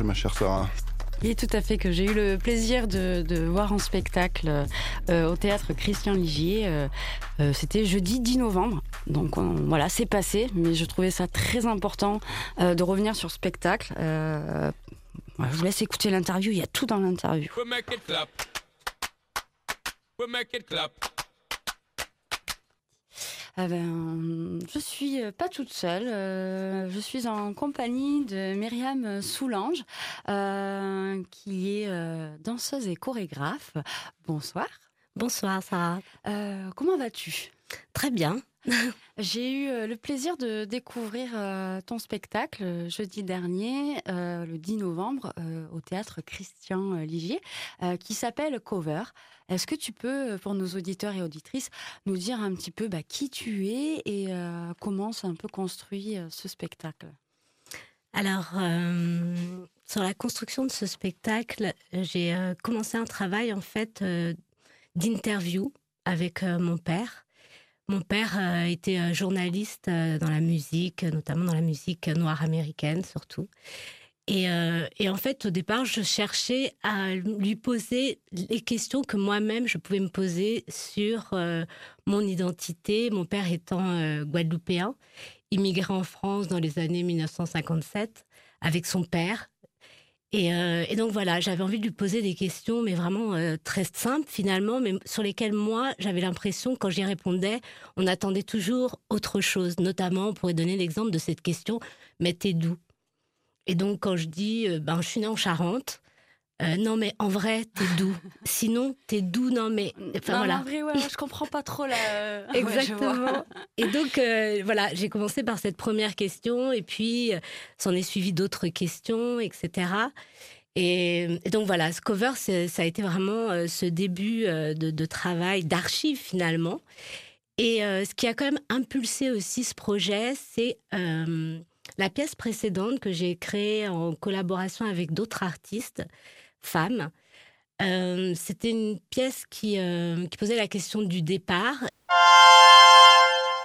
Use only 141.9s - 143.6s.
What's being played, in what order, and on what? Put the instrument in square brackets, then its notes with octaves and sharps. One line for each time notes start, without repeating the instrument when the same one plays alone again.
[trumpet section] C5 F5 G5 A5 C6